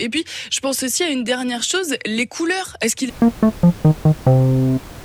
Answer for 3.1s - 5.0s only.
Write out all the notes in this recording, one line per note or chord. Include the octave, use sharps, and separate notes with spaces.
A#3
A3
F3
D#3
D#3
C3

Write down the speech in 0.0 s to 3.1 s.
Et puis, je pense aussi à une dernière chose, les couleurs. Est-ce qu'il